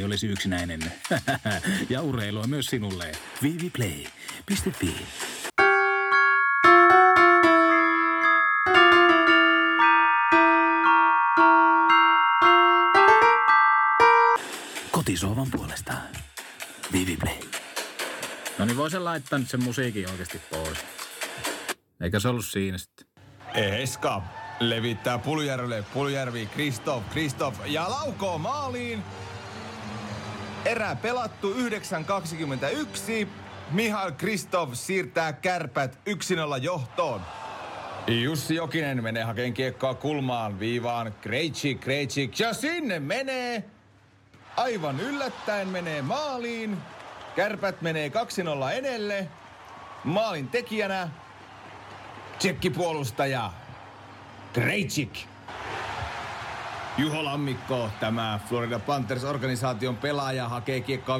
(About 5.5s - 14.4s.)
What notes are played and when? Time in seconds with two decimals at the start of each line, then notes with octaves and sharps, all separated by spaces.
5.58 G4 C#6 F6 G#6 C#7
6.12 C#6 F6 G#6 C#7
6.63 F4 C#6 E6 A6 C#7
6.90 F#4
7.16 F4 C#6 E6 A6 C#7
7.43 E4
7.70 D#6 G#6 C7
8.21 D#6 G#6 C7
8.66 F#4
8.74 F4 D6 F6 A6 C#7 F7
8.92 F4
9.09 E4
9.27 E4 D6 F6 A6 C#7 F7
9.79 A#5 D6 G6 B6 D#7
10.32 E4 A#5 D6 G6 B6 D#7
10.84 A#5 C#6 F6
11.37 E4 A#5 C#6 F6
11.89 C#6 E6 G6 C7 F7
12.42 F4 C#6 E6 G6 C7 F7
12.94 G4 A5 D6 G6 B6
13.08 A4
13.22 A#4
13.48 A5 D6 G6 B6
14.00 A#4 B5 D6 G6